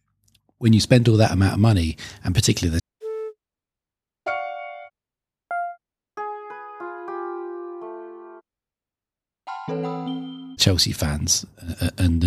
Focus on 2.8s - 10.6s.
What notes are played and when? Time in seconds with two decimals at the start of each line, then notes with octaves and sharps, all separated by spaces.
3.02 A4
4.26 D5 F5 F#5 C#6 F6 C#7
5.51 F5
6.17 G#4
6.50 B4
6.80 F4
7.08 G4
7.81 A3
9.47 F#5 G5 A5 B5 C6 F6
9.68 E3 C4 A4 B4 C#5
9.83 F#5 G5 B5 D#6 E6
10.06 C4 G7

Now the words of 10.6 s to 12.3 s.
Chelsea fans uh, and the